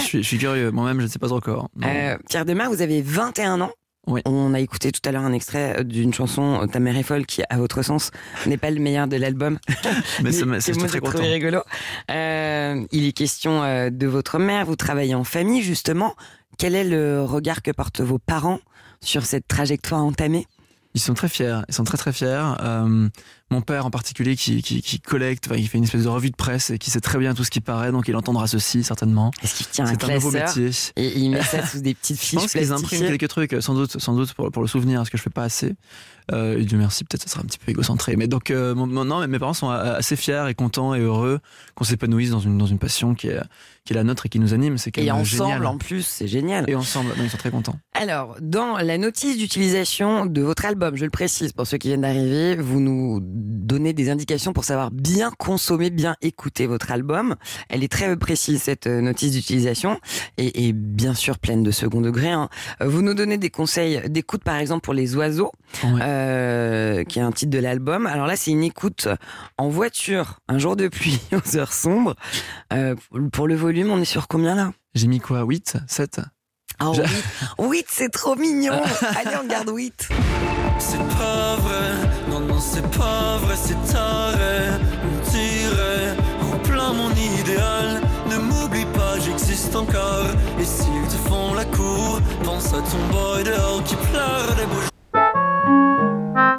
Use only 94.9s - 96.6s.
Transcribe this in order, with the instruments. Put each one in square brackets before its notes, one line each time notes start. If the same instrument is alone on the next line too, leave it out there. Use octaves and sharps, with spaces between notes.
[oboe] A4 [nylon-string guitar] B4 E5 G#5
[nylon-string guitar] F3 [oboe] C#5
[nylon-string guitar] F#3 C#4
D#3 G#3
[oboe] C4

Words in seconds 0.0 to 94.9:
Je suis, je suis curieux. Moi-même, je ne sais pas encore. Euh, Pierre Demar, vous avez 21 ans. Oui. On a écouté tout à l'heure un extrait d'une chanson Ta mère est folle qui, à votre sens, n'est pas le meilleur de l'album. mais suis très content. rigolo. Euh, il est question euh, de votre mère. Vous travaillez en famille, justement. Quel est le regard que portent vos parents sur cette trajectoire entamée? Ils sont très fiers. Ils sont très très fiers. Euh, mon père en particulier qui, qui, qui collecte, enfin, il fait une espèce de revue de presse et qui sait très bien tout ce qui paraît, donc il entendra ceci certainement. Est-ce qu'il tient un C'est un nouveau métier. et il met ça sous des petites Je fiches pense qu'ils impriment quelques trucs, sans doute, sans doute pour, pour le souvenir, parce que je fais pas assez. Euh, et Dieu merci, peut-être ça sera un petit peu égocentré. Mais donc, euh, mon- non, mais mes parents sont assez fiers et contents et heureux qu'on s'épanouisse dans une dans une passion qui est qui est la nôtre et qui nous anime. C'est Et ensemble, génial. en plus, c'est génial. Et ensemble, non, ils sont très contents. Alors, dans la notice d'utilisation de votre album, je le précise pour ceux qui viennent d'arriver, vous nous donnez des indications pour savoir bien consommer, bien écouter votre album. Elle est très précise, cette euh, notice d'utilisation, et, et bien sûr pleine de second degré. hein. Euh, Vous nous donnez des conseils d'écoute, par exemple, pour les oiseaux, euh, qui est un titre de l'album. Alors là, c'est une écoute en voiture, un jour de pluie, aux heures sombres. Euh, pour le volume, on est sur combien là? J'ai mis quoi? 8 7 Ah Je- oui, oui, c'est trop mignon. Allez, on garde 8. C'est pas vrai, non non c'est pas vrai, c'est taré On tirait en plein mon idéal. Ne m'oublie pas, j'existe encore. Et s'ils te font la cour Pense à ton boy dehors qui pleure des beaux